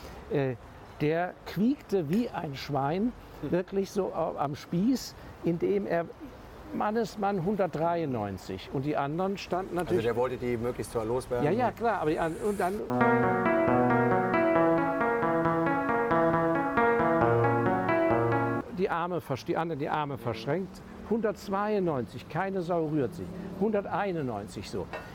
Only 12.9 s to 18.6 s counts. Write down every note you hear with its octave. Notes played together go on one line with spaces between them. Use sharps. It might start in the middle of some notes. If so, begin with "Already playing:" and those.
Already playing: B2
A#3
F#3
E4
B2
A#3
F#3
E4
E3
C#4
A#3
E3
E3
C#4
A#3
E3
E3
C#4
A#3
E3
A#2
C#4
F#3
E4
A#2
C#4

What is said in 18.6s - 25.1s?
die Arme, die anderen die Arme verschränkt. 192, keine Sau rührt sich. 191 so.